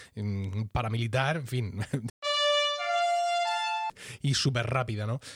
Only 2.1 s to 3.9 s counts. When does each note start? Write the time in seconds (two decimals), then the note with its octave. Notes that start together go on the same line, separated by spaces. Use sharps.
2.24 D5
2.80 F5
3.44 A5